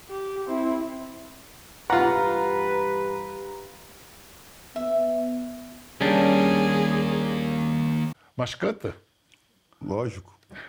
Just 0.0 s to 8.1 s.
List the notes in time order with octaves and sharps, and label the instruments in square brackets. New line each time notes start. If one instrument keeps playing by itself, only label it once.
[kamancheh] G4
C4 E4
[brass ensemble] G2 E3 G4 [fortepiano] F4 F#5 [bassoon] B4 [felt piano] A#5
[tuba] B3 [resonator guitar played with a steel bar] E5
[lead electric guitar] D#3 A#3 [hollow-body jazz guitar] G3 [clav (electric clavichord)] C#4 D4 [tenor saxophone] G#4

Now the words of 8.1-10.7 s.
Mas canta? Lógico.